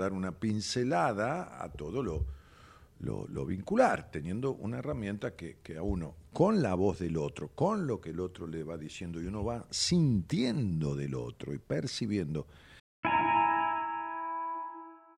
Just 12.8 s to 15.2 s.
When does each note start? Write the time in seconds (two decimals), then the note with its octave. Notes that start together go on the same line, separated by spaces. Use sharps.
13.05 E4 G#5 A#5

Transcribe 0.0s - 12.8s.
dar una pincelada a todo lo, lo, vincular, teniendo una herramienta que, que a uno, con la voz del otro, con lo que el otro le va diciendo, y uno va sintiendo del otro y percibiendo,